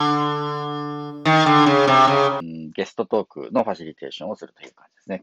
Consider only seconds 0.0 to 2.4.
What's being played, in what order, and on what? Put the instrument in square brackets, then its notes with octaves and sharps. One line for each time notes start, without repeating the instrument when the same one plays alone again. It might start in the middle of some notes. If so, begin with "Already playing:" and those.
Already playing: [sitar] D3
D#3
D3
C#3
C3
C#3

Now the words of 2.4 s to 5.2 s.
ゲストトークのファシリテーションをするという感じですね。